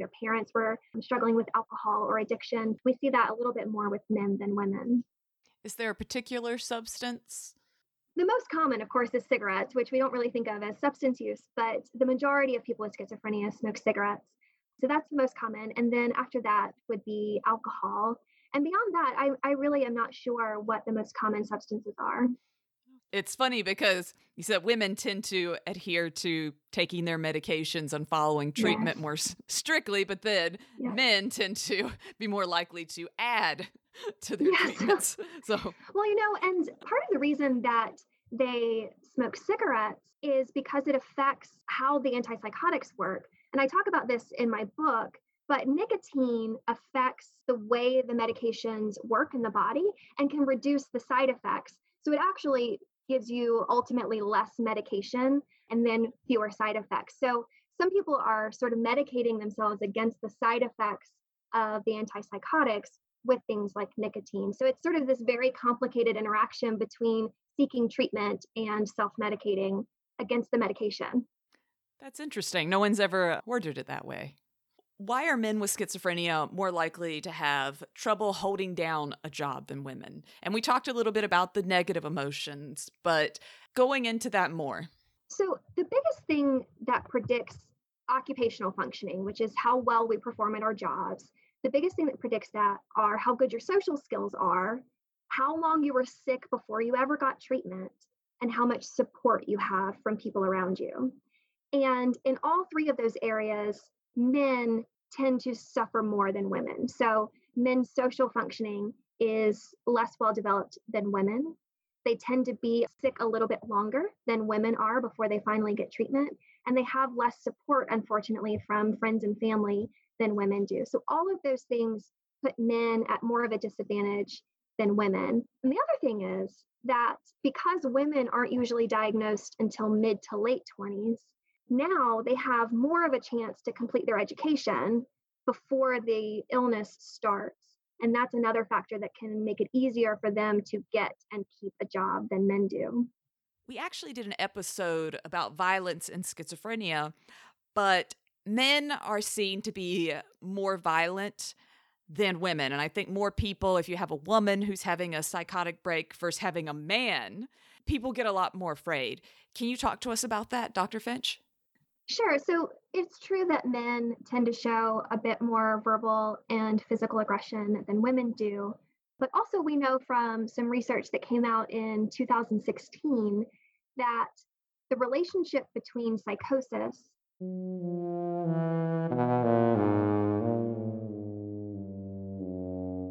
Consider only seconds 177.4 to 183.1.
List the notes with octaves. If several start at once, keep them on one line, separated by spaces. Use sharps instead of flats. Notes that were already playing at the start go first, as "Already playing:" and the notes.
Already playing: F#3
F3
E3
B2
A#2
G#2
A#2
A2
G#2
G2
F#2